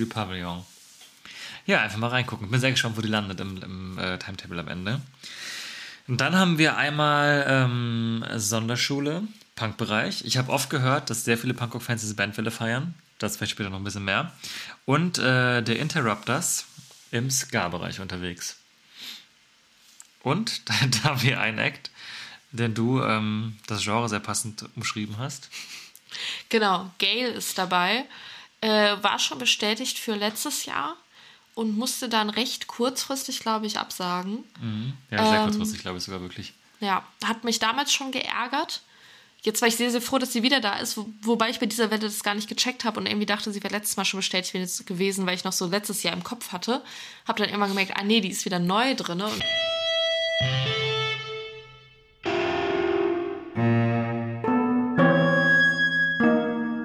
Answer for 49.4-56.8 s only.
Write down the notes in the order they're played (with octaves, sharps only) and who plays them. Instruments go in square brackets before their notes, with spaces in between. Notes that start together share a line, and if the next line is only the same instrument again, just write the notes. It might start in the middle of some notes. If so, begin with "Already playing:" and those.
[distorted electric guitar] E5
C3
A4
[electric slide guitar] E4 F4 G4
[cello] A#2
[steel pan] B3 A4
[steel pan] E3 C4 C#5 [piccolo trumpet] G#6
[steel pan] A#3 D#4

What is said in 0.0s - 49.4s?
Pavillon. Ja, einfach mal reingucken. Bin sehr gespannt, wo die landet im, im äh, Timetable am Ende. Und dann haben wir einmal ähm, Sonderschule, Punkbereich. Ich habe oft gehört, dass sehr viele Punkrock-Fans diese Bandwelle feiern. Das vielleicht später noch ein bisschen mehr. Und äh, der Interrupters im Ska-Bereich unterwegs. Und da, da haben wir einen Act, den du ähm, das Genre sehr passend umschrieben hast. Genau, Gail ist dabei. Äh, war schon bestätigt für letztes Jahr und musste dann recht kurzfristig, glaube ich, absagen. Ja, sehr Ähm, kurzfristig, glaube ich sogar wirklich. Ja, hat mich damals schon geärgert. Jetzt war ich sehr, sehr froh, dass sie wieder da ist, wo, wobei ich bei dieser Welle das gar nicht gecheckt habe und irgendwie dachte, sie wäre letztes Mal schon bestätigt gewesen, weil ich noch so letztes Jahr im Kopf hatte. Habe dann irgendwann gemerkt, ah nee, die ist wieder neu drin und